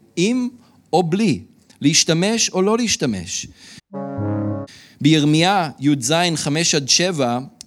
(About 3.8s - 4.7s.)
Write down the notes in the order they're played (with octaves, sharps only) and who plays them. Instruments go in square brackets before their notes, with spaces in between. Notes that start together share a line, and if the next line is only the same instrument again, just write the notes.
[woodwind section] C#3 G3
[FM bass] G#2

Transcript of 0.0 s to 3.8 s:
עם או בלי, להשתמש או לא להשתמש.